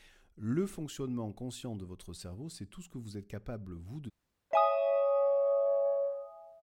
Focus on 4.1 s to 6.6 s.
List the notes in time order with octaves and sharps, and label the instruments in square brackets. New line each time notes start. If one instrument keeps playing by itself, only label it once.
[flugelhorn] C#5 [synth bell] E5 G#5 D#6